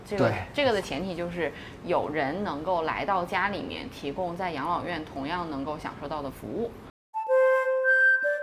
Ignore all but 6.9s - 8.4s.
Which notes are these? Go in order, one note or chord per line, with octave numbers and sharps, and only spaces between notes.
A5
C5
G6
D5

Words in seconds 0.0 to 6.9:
这个这个的前提就是有人能够来到家里面提供在养老院同样能够享受到的服务，